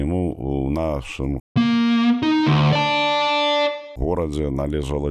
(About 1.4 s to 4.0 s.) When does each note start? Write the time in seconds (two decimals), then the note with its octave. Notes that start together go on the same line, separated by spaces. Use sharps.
1.57 A#3
2.23 D#4
2.46 D2
2.72 D5 A5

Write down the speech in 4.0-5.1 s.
горадзе належала